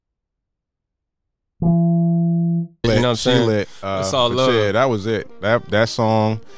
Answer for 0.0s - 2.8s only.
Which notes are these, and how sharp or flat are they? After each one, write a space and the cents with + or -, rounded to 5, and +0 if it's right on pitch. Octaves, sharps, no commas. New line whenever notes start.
E3 +45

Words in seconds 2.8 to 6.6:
lit. You know what I'm saying? lit. Uh, That's all love. Yeah, that was it. That that song.